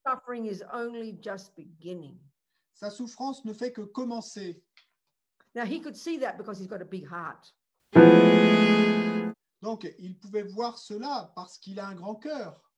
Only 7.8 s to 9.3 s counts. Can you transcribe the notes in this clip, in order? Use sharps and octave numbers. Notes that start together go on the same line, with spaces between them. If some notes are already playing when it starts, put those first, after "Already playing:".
E3 F3 G#3 A3 B3 G#4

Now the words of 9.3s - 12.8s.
Donc il pouvait voir cela parce qu'il a un grand cœur.